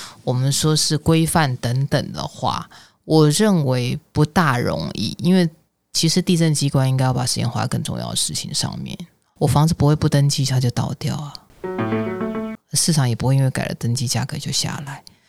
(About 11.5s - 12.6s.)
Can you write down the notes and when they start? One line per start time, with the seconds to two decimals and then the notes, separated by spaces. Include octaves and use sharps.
11.64 F#3
11.78 A2
11.92 A3
12.06 F#3
12.21 A3
12.35 A3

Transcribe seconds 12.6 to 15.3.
市场也不会因为改了登记价格就下来，